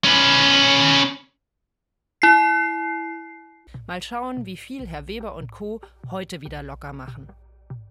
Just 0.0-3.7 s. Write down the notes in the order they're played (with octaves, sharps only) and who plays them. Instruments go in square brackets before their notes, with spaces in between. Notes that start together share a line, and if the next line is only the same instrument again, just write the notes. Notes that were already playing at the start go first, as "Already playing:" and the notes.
[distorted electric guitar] C#4 B4
[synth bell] E4 C7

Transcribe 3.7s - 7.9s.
Mal schauen, wie viel Herr Weber und Co. heute wieder locker machen.